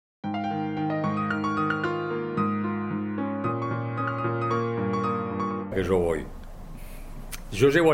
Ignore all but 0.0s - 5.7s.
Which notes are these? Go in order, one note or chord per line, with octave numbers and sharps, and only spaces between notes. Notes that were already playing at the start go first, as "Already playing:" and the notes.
G#2 G5
F5
G5
D#3
D#3 G5
D#5
G#2 C#6
D#6
D#3 F6
C#6
D#3 D#6
F6
F4 F6
A#3
G#2 D#6
F4
G#2
C#4
A#2 D#6
C#6
A#2
C#4 D#6
F6
D#6
A#2
D#6
A#3 C#6
G2
C#6
A#3 D#6
G2
C#6
C#6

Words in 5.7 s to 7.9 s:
que yo voy. Yo llevo